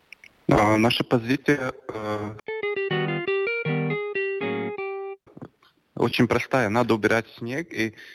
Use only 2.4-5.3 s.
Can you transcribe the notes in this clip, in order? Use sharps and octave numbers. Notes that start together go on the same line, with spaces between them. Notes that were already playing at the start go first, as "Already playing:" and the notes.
A4
G#4
G4
D#3 G3 B3 F#4
F4
G4
A#4
D#3 G3 B3 A#4
G#4
G4
A2 F#3 A#3 C#4 G#4
G4